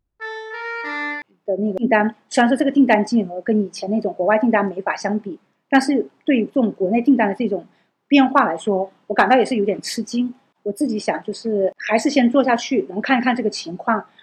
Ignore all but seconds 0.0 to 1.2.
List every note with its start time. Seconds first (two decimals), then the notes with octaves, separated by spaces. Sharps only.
0.21 A4
0.53 A#4
0.84 D4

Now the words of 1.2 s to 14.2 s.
的那个订单。虽然说这个订单金额跟以前那种国外订单没法相比，但是对于这种国内订单的这种。变化来说，我感到也是有点吃惊。我自己想，就是还是先做下去，然后看一看这个情况。